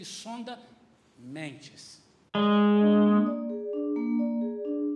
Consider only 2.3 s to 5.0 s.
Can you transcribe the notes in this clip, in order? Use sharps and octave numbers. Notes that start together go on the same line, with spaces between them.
G#3 D5
G#4
D4
A#3
D5
G#4
D4
A#3
D5
G#4
D4